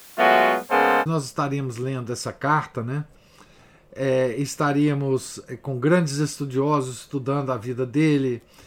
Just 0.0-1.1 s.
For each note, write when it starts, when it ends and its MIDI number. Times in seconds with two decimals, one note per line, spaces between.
0.18 0.57 54
0.18 0.57 56
0.18 0.57 57
0.18 0.57 59
0.18 0.57 65
0.18 0.57 66
0.70 1.03 49
0.70 1.03 56
0.70 1.03 58
0.70 1.03 59
0.70 1.03 69
0.70 1.03 72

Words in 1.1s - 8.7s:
nós estaríamos lendo essa carta, né? É, estaríamos é, com grandes estudiosos estudando a vida dele,